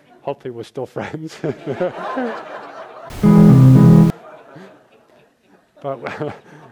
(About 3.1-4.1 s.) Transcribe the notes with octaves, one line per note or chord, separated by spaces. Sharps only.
E3 G#3
C3
E3 G#3